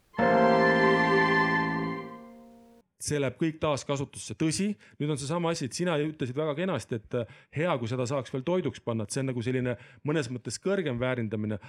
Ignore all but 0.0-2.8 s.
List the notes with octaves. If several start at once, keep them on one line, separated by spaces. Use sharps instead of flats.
A1 A#3 G4 C5 A5 C6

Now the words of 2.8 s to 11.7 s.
see läheb kõik taaskasutusse, tõsi, nüüd on seesama asi, et sina ütlesid väga kenasti, et äh, hea, kui seda saaks veel toiduks panna, et see on nagu selline mõnes mõttes kõrgem väärindamine.